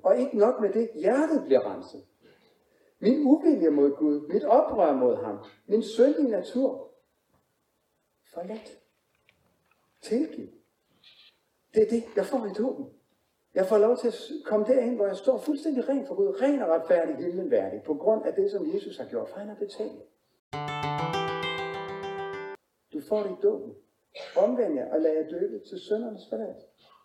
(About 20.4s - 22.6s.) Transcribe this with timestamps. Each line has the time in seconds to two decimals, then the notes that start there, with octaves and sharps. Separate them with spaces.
20.53 D3
20.68 A4
20.83 D3
20.98 E3
21.13 G4
21.28 E3
21.43 C5
21.58 G4
21.74 G3
21.88 G3
22.03 G4
22.18 G3
22.33 D4